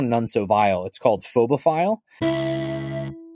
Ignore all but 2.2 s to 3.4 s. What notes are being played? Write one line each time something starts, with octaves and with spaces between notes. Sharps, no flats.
C#2 E4 E5